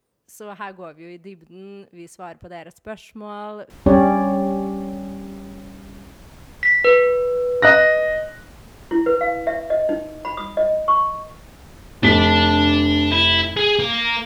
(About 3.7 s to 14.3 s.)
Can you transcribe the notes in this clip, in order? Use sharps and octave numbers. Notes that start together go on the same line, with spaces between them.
G3 C#4 G4 C#5 D5
B6
B4
D#5 F#6 A#6
E4
B4
F5
E5
D#5
D#4
B5
D#6
D#5
C#6
F1 D4 A5 B6
E4
G#4
A#3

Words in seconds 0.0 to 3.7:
Så her går vi jo i dybden. Vi svarer på deres spørsmål.